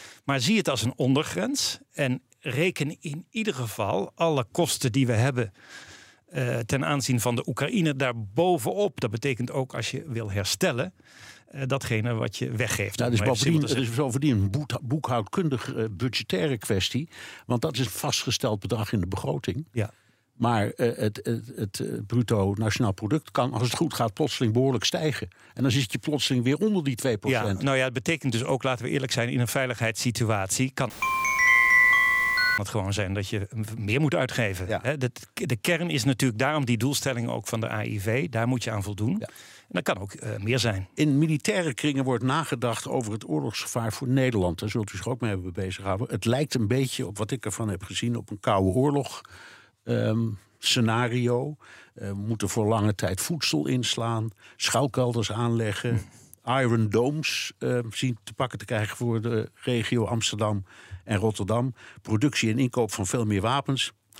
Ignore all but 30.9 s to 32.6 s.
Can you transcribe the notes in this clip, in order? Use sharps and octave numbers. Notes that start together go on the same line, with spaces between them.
C6 D7
C#7
B6
C6 C7
B6
C#6
F#6